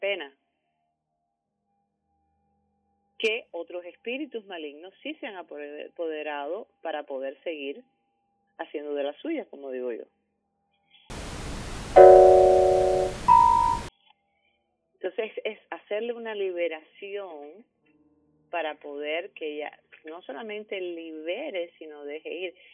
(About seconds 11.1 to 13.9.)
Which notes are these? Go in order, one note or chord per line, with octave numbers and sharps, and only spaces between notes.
F#4 A#4 C#5 D5 E5 F#5
A#5 B5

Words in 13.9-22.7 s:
Entonces es hacerle una liberación para poder que ella no solamente libere, sino deje ir.